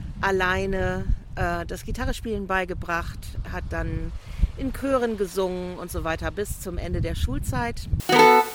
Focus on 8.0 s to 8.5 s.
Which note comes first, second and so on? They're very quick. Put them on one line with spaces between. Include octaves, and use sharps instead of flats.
F#4 B3 A#4 A4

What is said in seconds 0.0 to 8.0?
alleine äh, das Gitarrespielen beigebracht, hat dann in Chören gesungen und so weiter bis zum Ende der Schulzeit.